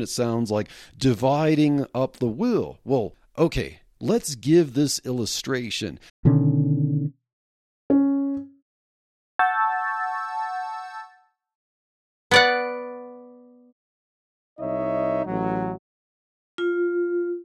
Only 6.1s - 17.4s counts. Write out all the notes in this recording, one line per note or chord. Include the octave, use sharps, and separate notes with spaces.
B2 D3 D#3 C#4
C#4
F#5 A5 C#6 E6 G6 A6
B3 D5 F#5
C2 D#4 C#5 D#5 E5
A1 F#3
F4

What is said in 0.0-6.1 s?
It sounds like dividing up the will. Well, okay, Let's give this illustration.